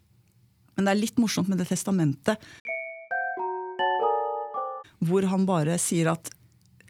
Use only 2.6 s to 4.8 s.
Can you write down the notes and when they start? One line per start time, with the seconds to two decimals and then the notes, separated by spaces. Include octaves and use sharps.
2.65 E5 C#7 D7
3.11 C5 F5 F#5 G6
3.37 F#4 A#5
3.79 F#4 C#5 F#5 A5 A6 F#7
3.99 A4 A#4 D5 G#5 A#5 D#6
4.54 C5 G5 D6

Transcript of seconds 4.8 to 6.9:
hvor han bare sier at